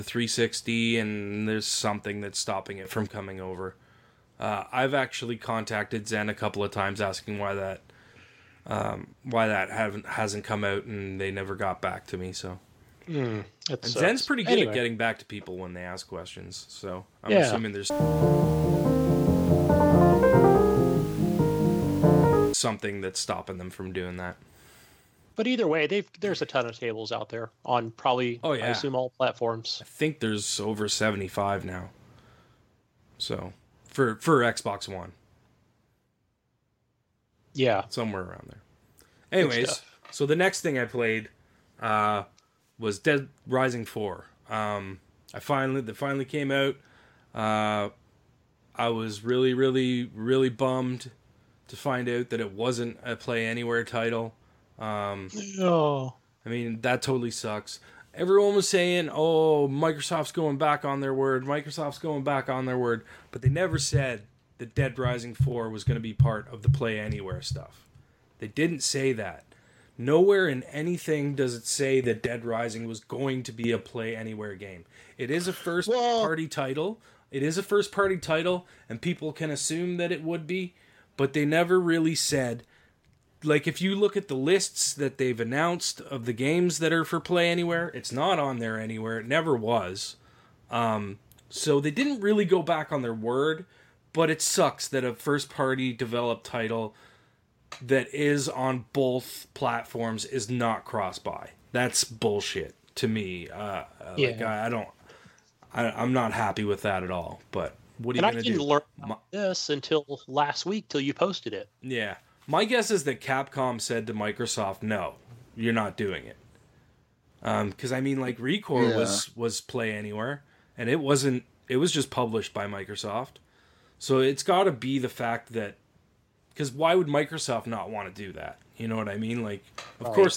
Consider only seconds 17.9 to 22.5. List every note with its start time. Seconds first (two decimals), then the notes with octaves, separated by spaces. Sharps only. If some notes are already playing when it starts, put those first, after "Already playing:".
Already playing: D4
18.00 D#2
18.21 D3 F3
18.43 D#2
18.64 D3 F3
18.73 D4
18.85 D#2 C4
19.06 D3 F3
19.27 F1
19.48 F2 D3 F3
19.69 F1 D4
19.80 D4
19.91 F2 D3 F3
20.01 F4
20.12 C2 A#4
20.23 C5
20.33 C3 F3 A#4
20.44 G4
20.54 C2 G#4
20.76 C3 F3
20.96 G#1
21.18 G#2 F3
21.39 G#1 A#4
21.60 G#2 F3
21.81 G1
22.03 F2 D3 F3
22.23 G1 A#4
22.33 G#4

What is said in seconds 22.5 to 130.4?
something that's stopping them from doing that. But either way, they've there's a ton of tables out there on probably Oh, I assume all platforms. I think there's over 75 now. So for for Xbox One, Yeah. somewhere around there. Anyways, so the next thing I played uh, was Dead Rising 4. Um, I finally that finally came out. Uh, I was really, really, really bummed to find out that it wasn't a Play Anywhere title. Oh. I mean, that totally sucks. Everyone was saying, "Oh, Microsoft's going back on their word. Microsoft's going back on their word," but they never said that Dead Rising 4 was going to be part of the Play Anywhere stuff. They didn't say that. Nowhere in anything does it say that Dead Rising was going to be a Play Anywhere game. It is a first Well- party title. It is a first party title, and people can assume that it would be, but they never really said like if you look at the lists that they've announced of the games that are for play anywhere it's not on there anywhere it never was um, so they didn't really go back on their word but it sucks that a first party developed title that is on both platforms is not cross buy. That's bullshit to me. Uh, Like Yeah. I, I don't. I, I'm not happy with that at all. But what are And you gonna didn't do? learn My- this until last week, till you posted it. yeah, my guess is that Capcom said to Microsoft, "No, you're not doing it." Um, because I mean, like ReCore Yeah. was was Play Anywhere, and it wasn't. It was just published by Microsoft, so it's got to be the fact that. Because why would Microsoft not want to do that? You know what I mean? Like, of Right. course